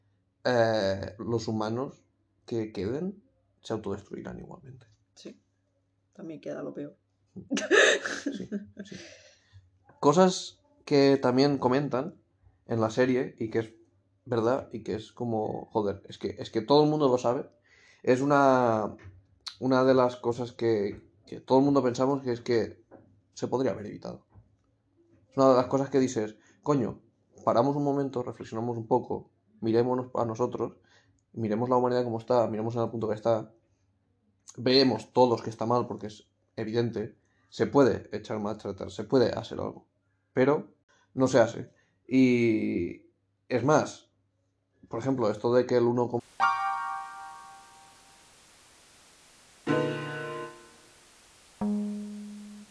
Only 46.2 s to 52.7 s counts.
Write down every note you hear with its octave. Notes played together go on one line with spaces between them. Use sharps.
G5 A#5 C#6 D6 F6
A#2 D3 B3 D#4
G#3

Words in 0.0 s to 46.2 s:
eh, los humanos que queden se autodestruirán igualmente. Sí. También queda lo peor. Sí, sí. Cosas que también comentan en la serie y que es verdad y que es como, joder, es que, es que todo el mundo lo sabe. Es una, una de las cosas que, que todo el mundo pensamos que es que se podría haber evitado. Es una de las cosas que dices, coño, paramos un momento, reflexionamos un poco, mirémonos a nosotros, miremos la humanidad como está, miremos en el punto que está, veamos todos que está mal porque es evidente, se puede echar marcha atrás, se puede hacer algo, pero no se hace. Y es más, por ejemplo, esto de que el 1,